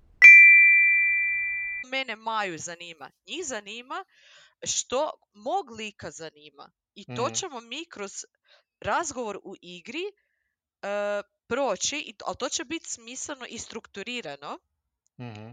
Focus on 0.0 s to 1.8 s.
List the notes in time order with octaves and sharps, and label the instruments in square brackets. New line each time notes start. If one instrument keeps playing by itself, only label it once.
[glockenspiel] B6 D7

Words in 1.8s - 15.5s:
mene Maju zanima. Njih zanima što mog lika zanima. I to Mhm. ćemo mi kroz razgovor u igri e, proći, i- ali to će biti smisleno i strukturirano Mhm.